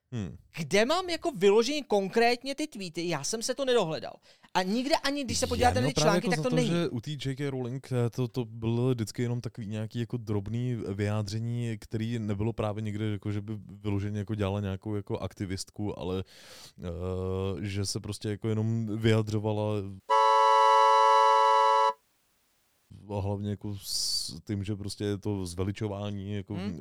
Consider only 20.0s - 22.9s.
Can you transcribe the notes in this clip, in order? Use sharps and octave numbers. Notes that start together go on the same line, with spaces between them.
A4 C#5 B5